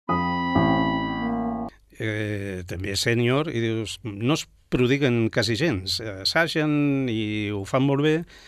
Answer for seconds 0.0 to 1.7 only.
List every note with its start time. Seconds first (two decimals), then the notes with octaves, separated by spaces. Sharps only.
0.09 F2 C4 B5 D#6
0.55 A1
1.19 A#3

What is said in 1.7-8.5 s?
eh, també sènior, i dius, no es prodiguen quasi gens. Assagen i ho fan molt bé,